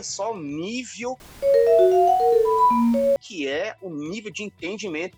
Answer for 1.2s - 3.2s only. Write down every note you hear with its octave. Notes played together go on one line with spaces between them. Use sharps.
C#5
A#4
E5
F#4
F5
F#5
A#4
A4
B5
B5
A#3
C#5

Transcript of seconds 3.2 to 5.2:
que é, o nível de entendimento